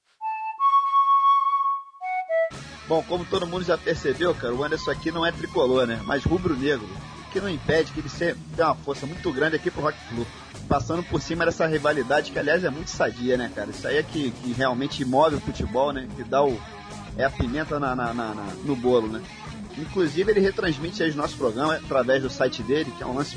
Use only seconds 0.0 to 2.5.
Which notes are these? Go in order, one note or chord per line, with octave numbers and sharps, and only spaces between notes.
A5
C#6
C#6
F#5
E5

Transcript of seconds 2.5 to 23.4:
Bom, como todo mundo já percebeu, cara, o Anderson aqui não é tricolor, né? Mas rubro-negro. Que não impede que ele dê uma força muito grande aqui pro Rock Flu. Passando por cima dessa rivalidade, que aliás é muito sadia, né, cara? Isso aí é que, que realmente move o futebol, né? Que dá o. É a pimenta na, na, na, no bolo, né? Inclusive ele retransmite aí o nosso programa através do site dele, que é um lance